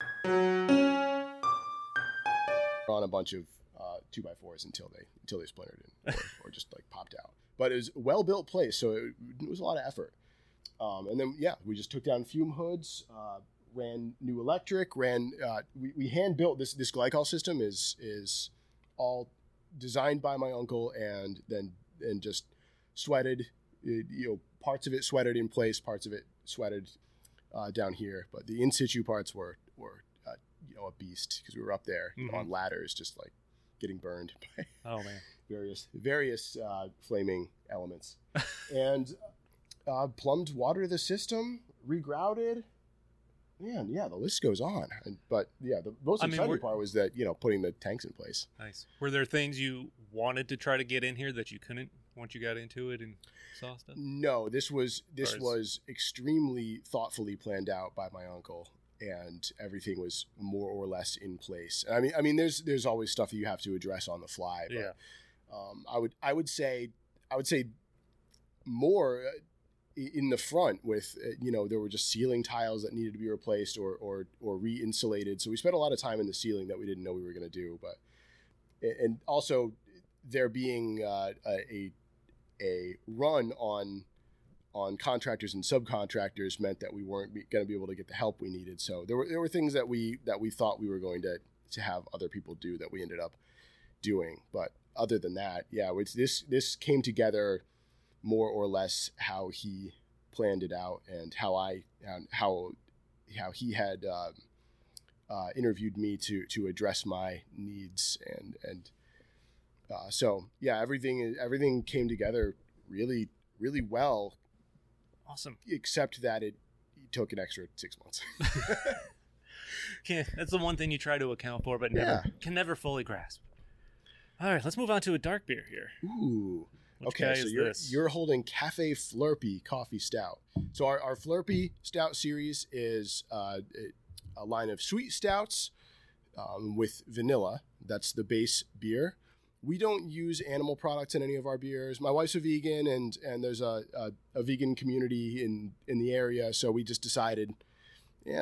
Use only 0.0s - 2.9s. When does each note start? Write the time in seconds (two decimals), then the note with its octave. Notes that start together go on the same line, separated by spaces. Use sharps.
0.01 G#6
0.24 F#3
0.69 C#4
1.43 D6
1.96 G6
2.26 G#5
2.48 D5